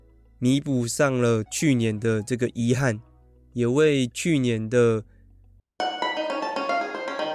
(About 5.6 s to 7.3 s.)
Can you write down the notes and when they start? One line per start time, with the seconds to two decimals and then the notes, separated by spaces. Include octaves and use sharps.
5.80 F#5
6.02 B5
6.17 D#4
6.30 C#4
6.42 A5
6.56 C#4
6.69 F5
6.81 G#4
6.95 C5
7.08 C#4
7.19 D#3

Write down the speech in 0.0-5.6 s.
弥补上了去年的这个遗憾，也为去年的。